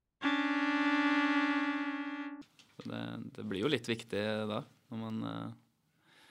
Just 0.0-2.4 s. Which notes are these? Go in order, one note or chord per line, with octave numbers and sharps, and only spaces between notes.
C#4 D4